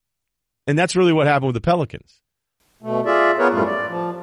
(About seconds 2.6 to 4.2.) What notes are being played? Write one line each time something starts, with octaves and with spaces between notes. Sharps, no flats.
B2 A3
F4 G#4 D5 E5
B3 F4 G#4 A#4 B4 C#5
F#2 A2 G3 A3 F4
D5
F3